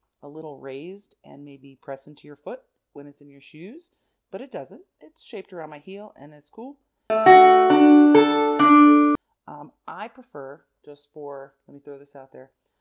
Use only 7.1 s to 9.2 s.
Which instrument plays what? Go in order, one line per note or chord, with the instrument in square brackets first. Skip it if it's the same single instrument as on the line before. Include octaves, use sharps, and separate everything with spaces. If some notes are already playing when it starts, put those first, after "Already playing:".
Already playing: [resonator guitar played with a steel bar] A3
F#4
D4
A4
D4